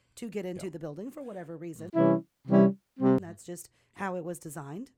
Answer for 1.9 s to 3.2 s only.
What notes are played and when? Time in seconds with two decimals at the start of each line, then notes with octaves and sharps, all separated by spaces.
1.95 C3 E3 G3 C#4 E4
2.46 C3 E3 G3 C#4 E4
2.98 C3 G3 C4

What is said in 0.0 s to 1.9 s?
to get into the building for whatever reason.